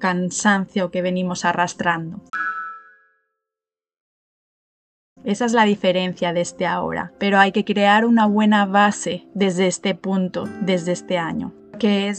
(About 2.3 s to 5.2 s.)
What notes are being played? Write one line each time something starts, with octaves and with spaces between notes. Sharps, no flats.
E6 F#6 G#6